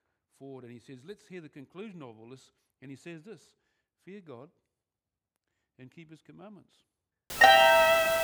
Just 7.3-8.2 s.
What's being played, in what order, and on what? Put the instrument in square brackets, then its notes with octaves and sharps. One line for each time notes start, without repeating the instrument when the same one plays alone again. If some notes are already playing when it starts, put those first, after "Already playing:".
[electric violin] E5 [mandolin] G5 A#5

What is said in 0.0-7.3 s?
forward, and he says, Let's hear the conclusion of all this. And he says this Fear God and keep his commandments.